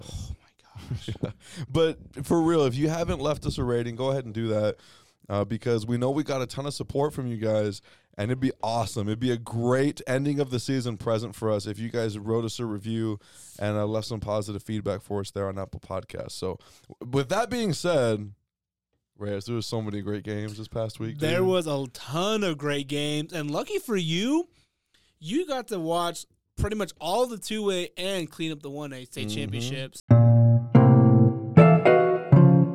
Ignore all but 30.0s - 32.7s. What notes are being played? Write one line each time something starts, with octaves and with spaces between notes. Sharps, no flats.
A#2
A2 C3 A#3
E3 A4 C#5 D5 E5 F5
F#4 B4 D#5 F5
C#3 F3